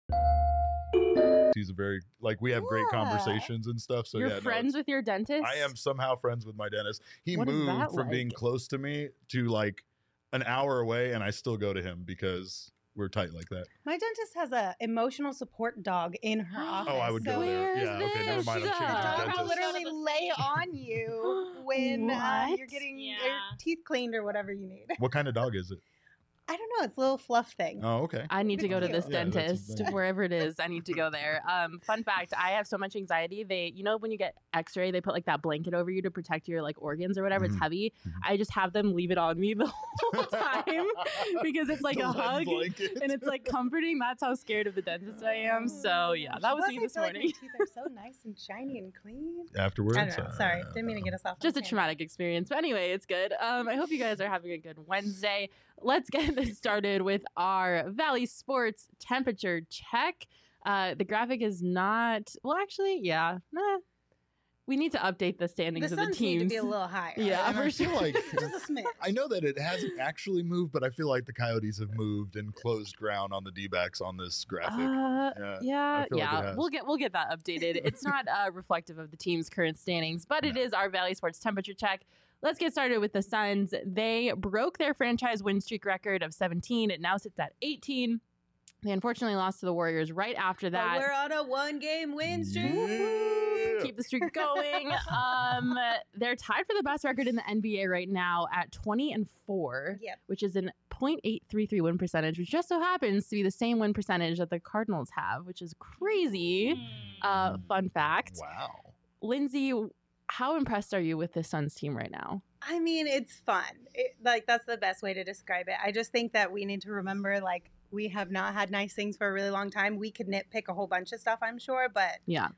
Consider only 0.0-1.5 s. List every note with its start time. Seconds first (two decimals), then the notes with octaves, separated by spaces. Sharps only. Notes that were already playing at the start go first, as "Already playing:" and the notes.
0.09 D2 F5
0.93 F4 F#4 A4
1.16 C4 D5 D#5